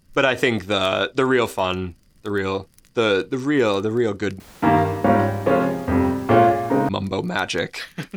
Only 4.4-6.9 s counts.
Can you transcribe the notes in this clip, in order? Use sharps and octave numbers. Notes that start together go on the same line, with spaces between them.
G2 D#3 A#3
G#2 G3 C#4 F4
C3 F3 G#3 C#4 F4
F2 C3 G3
A#2 G#3 C#4 F4
C#3 G#3 C4 D#4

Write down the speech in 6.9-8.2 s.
mumbo magic